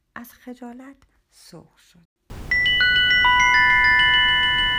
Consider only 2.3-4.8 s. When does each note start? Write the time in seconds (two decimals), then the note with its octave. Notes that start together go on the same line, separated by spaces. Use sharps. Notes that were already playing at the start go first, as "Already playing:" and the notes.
2.51 B6
2.66 F#7
2.81 F#6
2.96 F#7
3.11 B6
3.25 B5
3.40 C7
3.54 A6
3.70 C7
3.84 A6
3.99 F#7
4.14 F#7
4.28 F#7
4.43 F#7
4.58 F#7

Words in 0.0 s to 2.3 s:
از خجالت سرخ شد